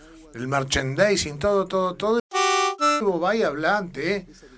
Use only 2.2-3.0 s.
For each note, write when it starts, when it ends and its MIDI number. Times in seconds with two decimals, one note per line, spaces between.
2.34 2.69 66
2.34 2.69 67
2.81 2.97 62
2.81 2.97 88